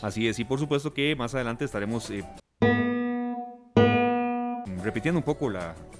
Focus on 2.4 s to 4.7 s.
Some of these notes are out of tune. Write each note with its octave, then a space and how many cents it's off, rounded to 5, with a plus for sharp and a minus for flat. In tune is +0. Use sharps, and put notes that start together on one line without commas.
B3 -30
B3 -35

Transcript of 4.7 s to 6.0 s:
repitiendo un poco la